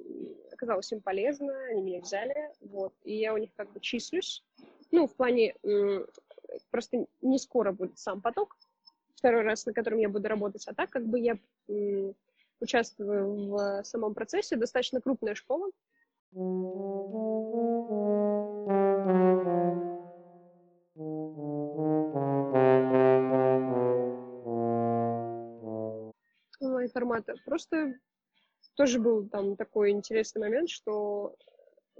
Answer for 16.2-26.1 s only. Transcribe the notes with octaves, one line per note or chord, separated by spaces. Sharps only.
F#3
G3
A3
A#3
G#3
G3
F#3
F3
D#3
D3
D#3
C#3
C3
C3
C3
B2
A#2
A2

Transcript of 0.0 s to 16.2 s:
оказалось им полезно, они меня взяли, вот, и я у них как бы числюсь. Ну, в плане, просто не скоро будет сам поток, второй раз, на котором я буду работать, а так как бы я участвую в самом процессе, достаточно крупная школа